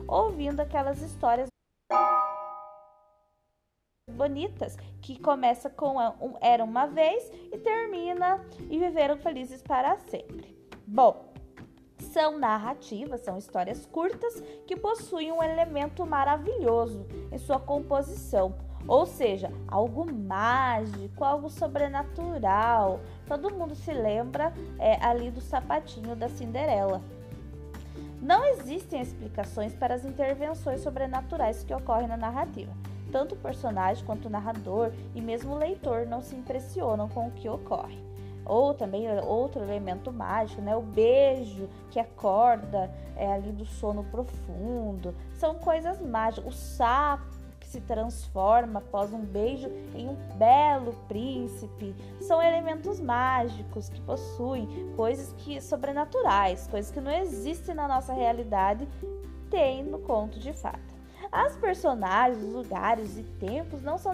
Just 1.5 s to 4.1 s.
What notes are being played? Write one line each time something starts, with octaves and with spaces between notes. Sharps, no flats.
D#5 G5 G#5 B5 D#6